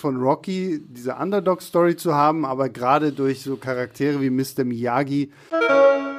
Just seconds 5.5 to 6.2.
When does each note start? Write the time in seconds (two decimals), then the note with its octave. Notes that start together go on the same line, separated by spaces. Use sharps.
5.53 E4
5.61 A#4
5.69 C#4